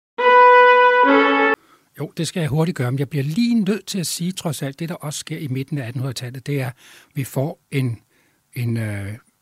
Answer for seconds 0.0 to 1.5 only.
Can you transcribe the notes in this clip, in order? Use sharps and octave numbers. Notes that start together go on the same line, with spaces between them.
B4
C#4 A4